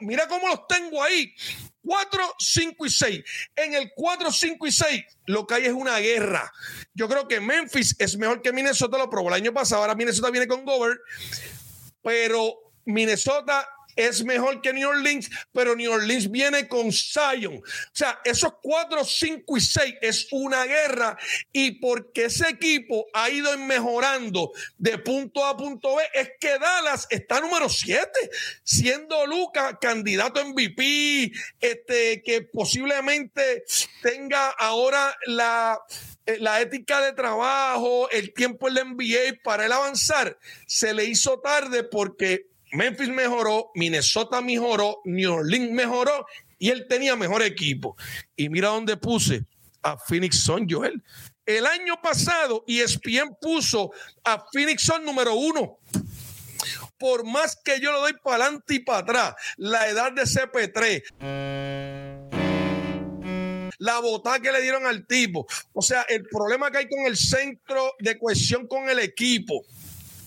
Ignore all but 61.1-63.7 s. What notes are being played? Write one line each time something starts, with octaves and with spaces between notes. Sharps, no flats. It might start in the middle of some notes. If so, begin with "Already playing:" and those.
C#3
F#2 D#3 D4
F#3